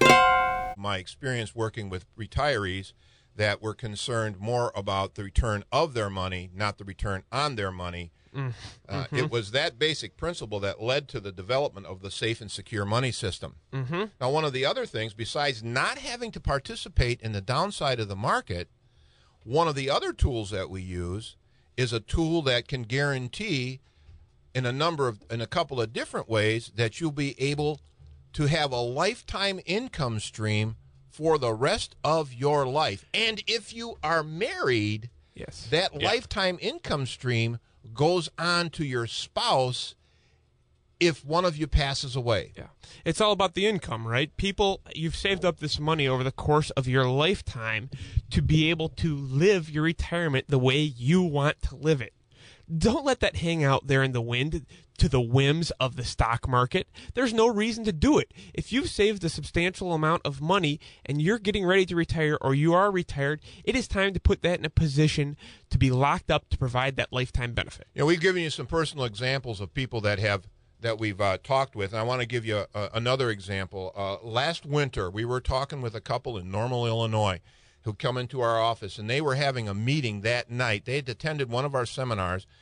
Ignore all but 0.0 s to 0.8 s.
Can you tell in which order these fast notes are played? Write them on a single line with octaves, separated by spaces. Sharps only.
C5 F5 F#5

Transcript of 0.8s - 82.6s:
my experience working with retirees that were concerned more about the return of their money, not the return on their money. Uh, Mm-hmm. It was that basic principle that led to the development of the safe and secure money system. Mm-hmm. Now, one of the other things, besides not having to participate in the downside of the market, one of the other tools that we use is a tool that can guarantee in a number of in a couple of different ways that you'll be able to have a lifetime income stream for the rest of your life. And if you are married, Yes. that Yeah. lifetime income stream goes on to your spouse if one of you passes away. Yeah. It's all about the income, right? People, you've saved up this money over the course of your lifetime to be able to live your retirement the way you want to live it. Don't let that hang out there in the wind to the whims of the stock market. There's no reason to do it. If you've saved a substantial amount of money and you're getting ready to retire or you are retired, it is time to put that in a position to be locked up to provide that lifetime benefit. You know, we've given you some personal examples of people that have that we've uh, talked with, and I want to give you a, another example. Uh, last winter, we were talking with a couple in Normal, Illinois, who come into our office, and they were having a meeting that night. They had attended one of our seminars,